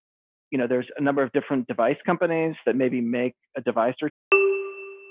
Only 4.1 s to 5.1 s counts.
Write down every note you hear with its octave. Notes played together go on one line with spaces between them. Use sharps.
G4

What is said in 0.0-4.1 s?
you know, there's a number of different device companies that maybe make a device or